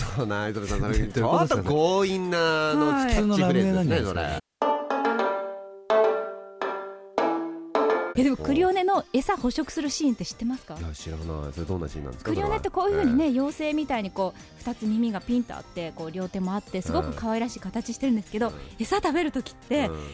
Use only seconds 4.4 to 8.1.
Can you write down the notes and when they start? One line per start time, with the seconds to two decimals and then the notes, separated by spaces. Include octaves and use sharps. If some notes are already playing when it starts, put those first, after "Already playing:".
4.62 D4
4.90 C#4
5.05 A#3
5.19 G3
5.90 A3
6.04 G3
6.62 G3
7.18 E3
7.75 D3
7.90 F3